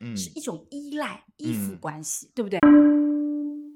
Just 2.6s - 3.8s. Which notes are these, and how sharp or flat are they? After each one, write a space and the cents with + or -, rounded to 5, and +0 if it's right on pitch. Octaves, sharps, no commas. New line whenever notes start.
D4 +5